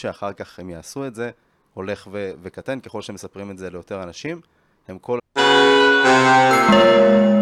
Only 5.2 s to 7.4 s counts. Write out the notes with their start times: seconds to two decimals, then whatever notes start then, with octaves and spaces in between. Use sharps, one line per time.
5.37 C#3 F#4 B4
6.05 C3
6.51 A#2 E6 C7
6.69 G#3 C#5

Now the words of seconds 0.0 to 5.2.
שאחר כך הם יעשו את זה, הולך ו- וקטן ככל שהם מספרים את זה ליותר אנשים. הם כל